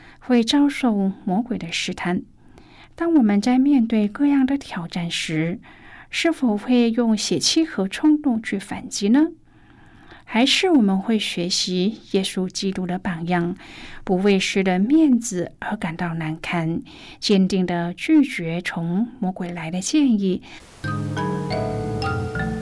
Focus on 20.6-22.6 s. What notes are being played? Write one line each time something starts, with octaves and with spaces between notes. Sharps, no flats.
G#2 D3 D#6 G6
F#3 G#4 A#4 G#5 B5 G#6
A#1 A2 D3 A4 B4 D#5 E5 F#5
F2 B2 G5 D#6 F6
B1 D#3 F3 A3